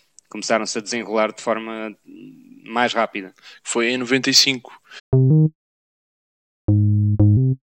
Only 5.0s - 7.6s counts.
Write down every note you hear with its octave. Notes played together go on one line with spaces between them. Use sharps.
C3
D#3
G#2
G#2
C3